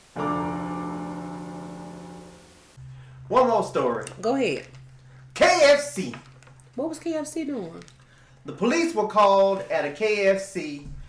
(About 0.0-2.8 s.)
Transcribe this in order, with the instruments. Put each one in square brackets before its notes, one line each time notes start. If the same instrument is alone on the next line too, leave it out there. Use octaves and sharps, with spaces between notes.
[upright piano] F1 D2 D4 A4 A#5 D6